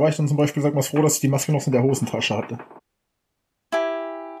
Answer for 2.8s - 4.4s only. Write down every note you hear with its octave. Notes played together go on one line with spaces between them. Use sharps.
E4 G4 G#5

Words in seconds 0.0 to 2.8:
war ich dann zum Beispiel, sag mal, froh, dass ich die Maske noch in der Hosentasche hatte.